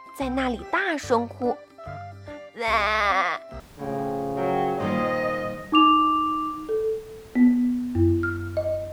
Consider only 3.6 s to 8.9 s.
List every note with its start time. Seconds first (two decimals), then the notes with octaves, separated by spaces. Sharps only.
3.79 A2 C#3 F3 G4
4.37 F#3 A#4 G5
4.80 A#2 D#3 G3 A#3 G#4 C5 D#5
5.72 D#4 D6 F7
6.69 A4
7.36 B3
7.95 F#2
8.23 F6
8.57 D#5